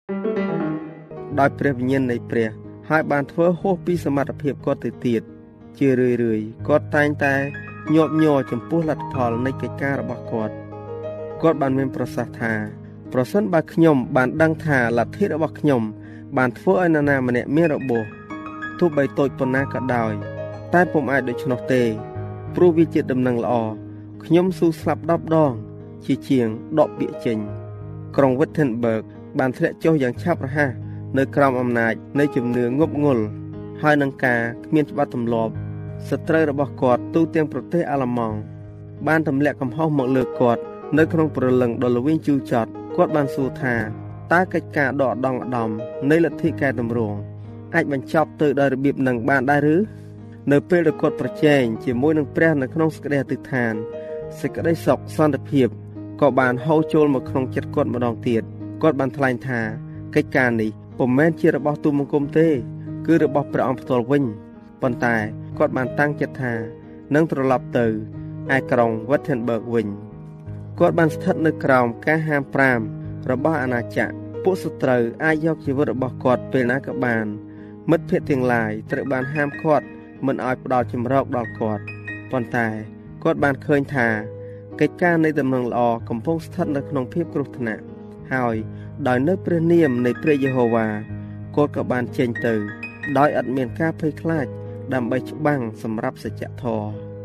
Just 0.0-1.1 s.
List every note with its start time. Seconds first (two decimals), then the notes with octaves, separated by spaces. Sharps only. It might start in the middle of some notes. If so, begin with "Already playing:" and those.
0.09 G3
0.24 A3
0.36 G3
0.48 E3
0.60 D#3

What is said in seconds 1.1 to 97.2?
ដោយព្រះវិញ្ញាណនៃព្រះហើយបានធ្វើហួសពីសមត្ថភាពគាត់ទៅទៀតជារឿយរឿយគាត់តែងតែញាប់ញ័រចំពោះលទ្ធផលនៃកិច្ចការរបស់គាត់គាត់បានមានប្រសាសន៍ថាប្រសិនបើខ្ញុំបានដឹងថាលទ្ធិរបស់ខ្ញុំបានធ្វើឲ្យនរណាម្នាក់មានរបួសទោះបីតូចប៉ុណ្ណាក៏ដោយតែពុំអាចដូច្នោះទេព្រោះវាជាដំណឹងល្អ ខ្ញុំស៊ូស្លាប់10ដង ជាជាងដកពាក្យចេញ ក្រុង Wittenberg បានធ្លាក់ចុះយ៉ាងឆាប់រហ័សនៅក្រោមអំណាចនៃជំនឿងប់ងល់ហើយនឹងការគ្មានច្បាប់ទម្លាប់សត្រូវរបស់គាត់ទូទាំងប្រទេសអាល្លឺម៉ង់បានទម្លាក់កំហុសមកលើគាត់នៅក្នុងព្រលឹងដ៏ល្វីងជូរចត់គាត់បានសួរថាតើកិច្ចការដកដងឧត្តមនៃលទ្ធិកែតម្រង់អាចបញ្ចប់ទៅដោយរបៀបនឹងបានដែរឬនៅពេលដែលគាត់ប្រជែងជាមួយនឹងព្រះនៅក្នុងសេចក្តីអធិដ្ឋានសេចក្តីសុខសន្តិភាពក៏បានហូរចូលមកក្នុងចិត្តគាត់ម្ដងទៀតគាត់បានថ្លែងថាកិច្ចការនេះពុំមែនជារបស់ទូលបង្គំទេគឺរបស់ព្រះអង្គផ្ទាល់វិញប៉ុន្តែគាត់បានតាំងចិត្តថានឹងត្រឡប់ទៅ ឯក្រុង Wittenberg វិញ គាត់បានស្ថិតនៅក្រោមការហាម 5របស់អាណាចក្រពួកសត្រូវអាចយកជីវិតរបស់គាត់ពេលណាក៏បាន មិត្តភ័ក្តិទាំងឡាយត្រូវបានហាមឃាត់មិនឲ្យផ្ដល់ជំរកដល់គាត់ប៉ុន្តែគាត់បានឃើញថាកិច្ចការនៃដំណឹងល្អកំពុងស្ថិតនៅក្នុងភាពគ្រោះថ្នាក់ហើយដោយនៅព្រះនាមនៃព្រះយេហូវ៉ាគាត់ក៏បានចេញទៅដោយឥតមានការភ័យខ្លាចដើម្បីច្បាំងសម្រាប់សច្ចធម៌